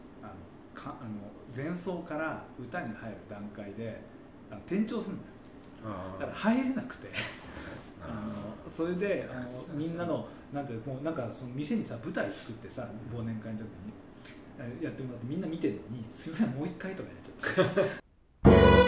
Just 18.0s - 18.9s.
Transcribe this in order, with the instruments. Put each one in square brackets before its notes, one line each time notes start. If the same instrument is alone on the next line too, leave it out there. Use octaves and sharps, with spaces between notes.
[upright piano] F#1 A#4 [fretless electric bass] C#2 F#3 A3 [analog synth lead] F#2 [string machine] B4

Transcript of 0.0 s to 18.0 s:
あのかあの前奏から歌に入る段階であの転調するんだよ。あだから入れなくて。ああのそれであのみんなのなんてもうなんかその店にさ舞台作ってさ忘年会の時にえやってもらってみんな見てるのに「すみませんもう一回」とかやっちゃって。